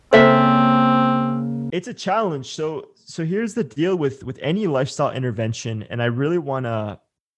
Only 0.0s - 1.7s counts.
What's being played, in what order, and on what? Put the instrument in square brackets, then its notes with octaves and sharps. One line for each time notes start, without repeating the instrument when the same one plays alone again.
[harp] C#3 A#3 [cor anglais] C4 [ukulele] A4 E5 [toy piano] C5